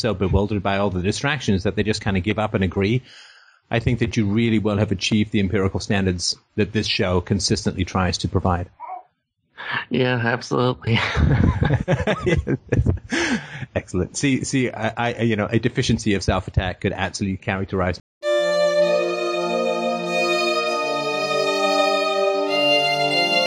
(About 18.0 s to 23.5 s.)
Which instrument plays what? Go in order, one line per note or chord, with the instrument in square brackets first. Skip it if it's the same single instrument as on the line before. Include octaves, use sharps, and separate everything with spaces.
[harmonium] F4 [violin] D5
[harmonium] F3
F3
F3
[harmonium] A#3 [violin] D#5
[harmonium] F4
F4
F3
A#3
F3
A#3
F3
[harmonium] A#3 [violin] D#5
[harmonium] F4
F4
A#3
[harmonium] D4 [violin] D#5
[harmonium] D3
D3
G3
G3
D4
G4
G3
G3
G4
G3
D4
[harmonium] D3 [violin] F5
[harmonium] D3
D4
G3
[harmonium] F3 [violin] F5
[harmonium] A3